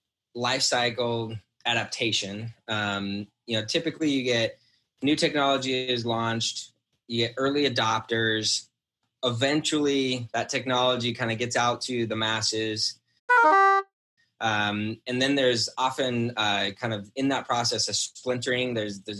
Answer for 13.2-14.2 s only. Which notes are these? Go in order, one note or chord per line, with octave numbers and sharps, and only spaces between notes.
B4
A#4
D#4
G4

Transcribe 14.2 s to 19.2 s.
Um, and then there's often uh, kind of in that process a splintering there's there's